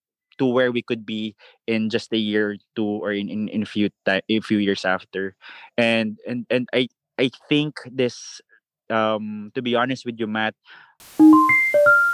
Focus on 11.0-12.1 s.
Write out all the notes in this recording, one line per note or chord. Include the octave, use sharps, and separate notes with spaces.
D#4
C6
C7
D5
F6